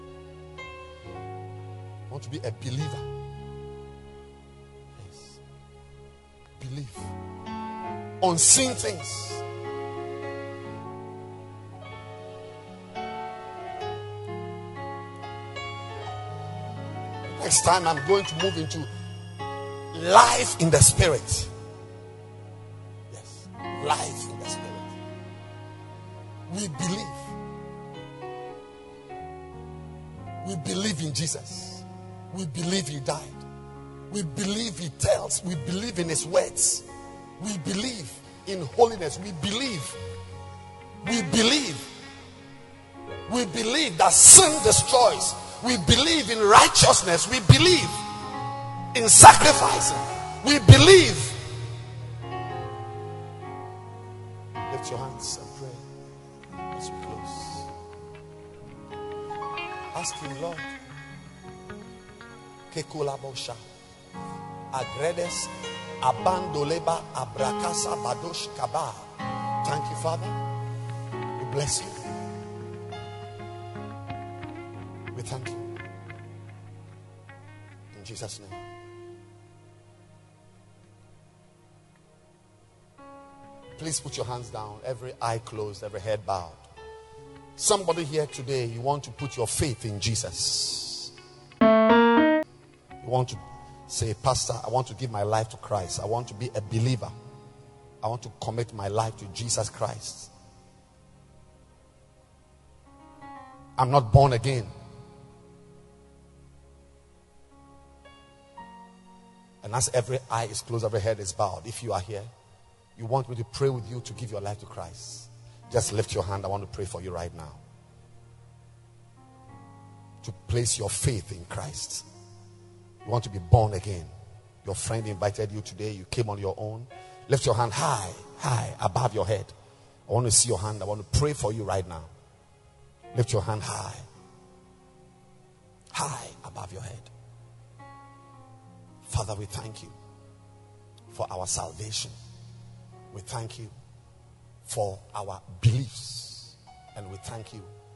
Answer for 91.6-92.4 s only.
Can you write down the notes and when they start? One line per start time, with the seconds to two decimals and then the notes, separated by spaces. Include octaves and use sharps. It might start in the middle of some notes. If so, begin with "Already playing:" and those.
91.61 A3
91.89 A#3
92.17 D#4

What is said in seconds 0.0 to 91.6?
I want to be a believer. Yes. Believe. Unseen things. Next time I'm going to move into life in the spirit. Yes, life in the spirit. We believe. We believe in Jesus. We believe he died. We believe he tells. We believe in his words. We believe in holiness. We believe. We believe. We believe that sin destroys. We believe in righteousness. We believe in sacrificing. We believe. Lift your hands and pray as we close. Ask Him, Lord. Kekulabosha. Agredes abandoleba abrakasa badosh kaba. Thank you, Father. We bless you. We thank you. In Jesus' name. Please put your hands down, every eye closed, every head bowed. Somebody here today, you want to put your faith in Jesus.